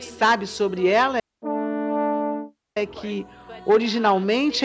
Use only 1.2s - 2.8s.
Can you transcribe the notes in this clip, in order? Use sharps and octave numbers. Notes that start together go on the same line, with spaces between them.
A3 D4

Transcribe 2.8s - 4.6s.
é que originalmente